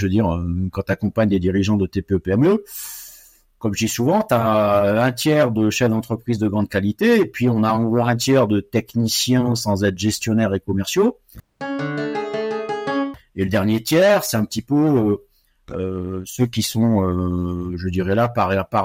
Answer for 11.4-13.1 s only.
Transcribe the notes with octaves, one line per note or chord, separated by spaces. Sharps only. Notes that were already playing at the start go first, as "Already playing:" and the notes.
C#4
D3
A3
G#4
A3
G#4
G#4
C#4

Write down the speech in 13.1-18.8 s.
Et le dernier tiers, c'est un petit peu euh, euh, ceux qui sont, euh, je dirais là, par,